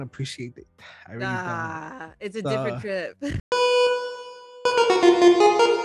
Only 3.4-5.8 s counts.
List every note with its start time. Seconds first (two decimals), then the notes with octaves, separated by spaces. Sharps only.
3.52 B4
4.65 B4
4.78 A#4
4.90 F#4
5.03 F4
5.22 F4
5.40 G#4
5.59 A#4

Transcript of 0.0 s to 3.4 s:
appreciate it. I really don't. Ah, it's a So, different trip.